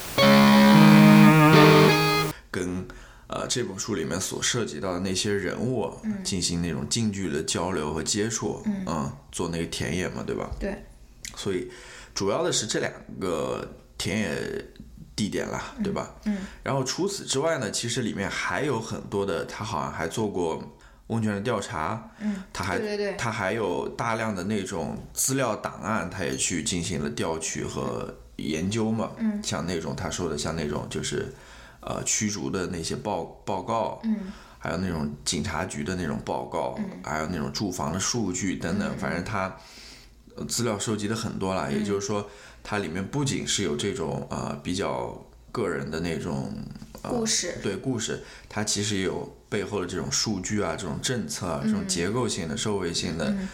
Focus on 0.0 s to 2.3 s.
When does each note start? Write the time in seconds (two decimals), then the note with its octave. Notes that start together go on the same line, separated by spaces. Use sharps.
0.18 C#3 G#3 C#5
0.71 D#3
1.53 G3 A4
1.89 G#4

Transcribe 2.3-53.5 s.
跟呃这本书里面所涉及到的那些人物进行那种近距离的交流和接触，嗯，做那个田野嘛，对吧？对，所以主要的是这两个田野地点啦，对吧？嗯。然后除此之外呢，其实里面还有很多的，他好像还做过问卷的调查，嗯，他还对对对他还有大量的那种资料档案，他也去进行了调取和研究嘛，嗯，像那种他说的，像那种就是呃驱逐的那些报报告，嗯。还有那种警察局的那种报告，还有那种住房的数据等等，反正他呃资料收集的很多了，也就是说，它里面不仅是有这种呃比较个人的那种、呃、故事对故事，它其实也有背后的这种数据啊、这种政策啊、这种结构性的、社会性的